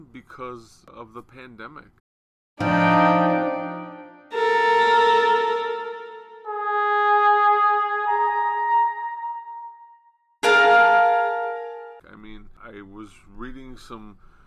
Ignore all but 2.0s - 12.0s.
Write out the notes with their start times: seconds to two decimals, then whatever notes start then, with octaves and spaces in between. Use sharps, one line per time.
2.60 F3 D4 D#4 G5
4.34 A4 A#4
6.47 G#4
8.08 A#5
10.43 G#4 A#4 F5 A5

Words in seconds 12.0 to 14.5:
I mean, I was reading some